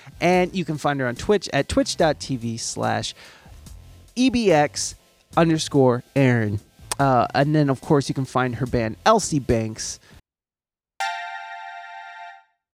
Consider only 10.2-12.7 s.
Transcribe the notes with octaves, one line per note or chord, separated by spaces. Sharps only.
F5 G5 A5 A#6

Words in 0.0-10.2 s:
And you can find her on Twitch at twitch.tv slash EBX underscore Erin. Uh, and then, of course, you can find her band Elsie Banks